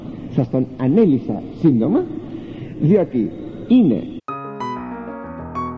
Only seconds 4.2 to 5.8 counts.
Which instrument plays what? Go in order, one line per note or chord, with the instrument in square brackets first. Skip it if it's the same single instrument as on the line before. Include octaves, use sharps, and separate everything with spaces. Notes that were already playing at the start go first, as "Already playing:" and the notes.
[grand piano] C#3 D#6
G#3
B2 B5
B1
A#3
C#4
E2
E1
B2 C#6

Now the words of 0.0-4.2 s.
σας τον ανέλησα σύντομα διότι είναι